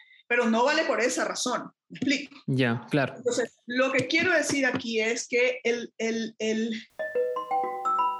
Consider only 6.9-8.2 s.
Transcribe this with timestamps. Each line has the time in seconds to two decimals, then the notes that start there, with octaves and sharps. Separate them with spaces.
6.99 D#5
7.15 B4
7.36 C6
7.51 G5
7.64 F#4
7.85 E6
7.99 B5